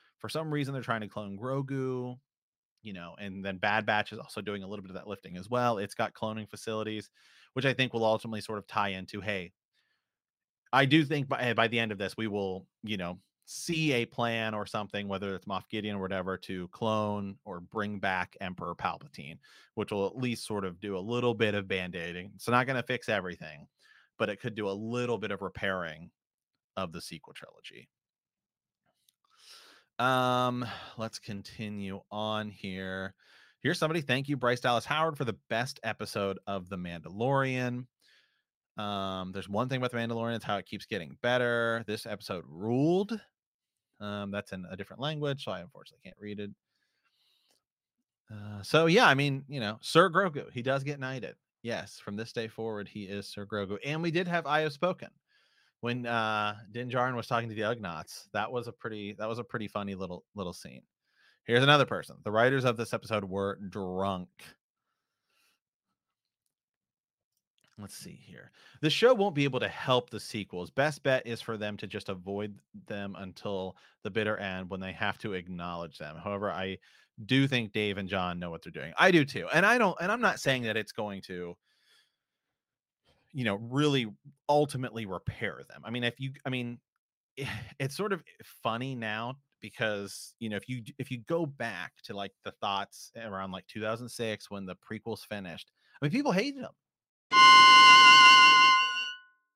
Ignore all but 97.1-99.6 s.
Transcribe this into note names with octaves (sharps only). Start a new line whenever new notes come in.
C6 F#6 F7